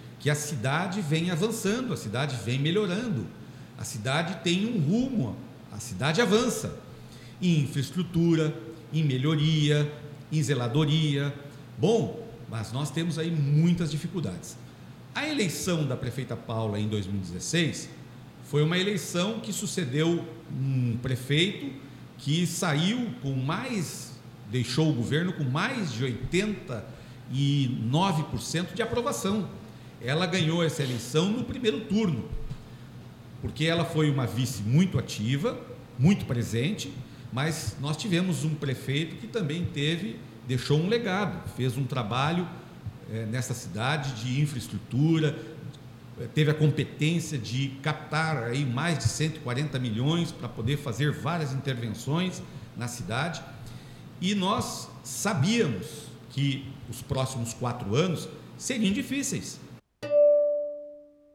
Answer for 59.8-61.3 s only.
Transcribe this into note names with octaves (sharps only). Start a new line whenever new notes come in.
D4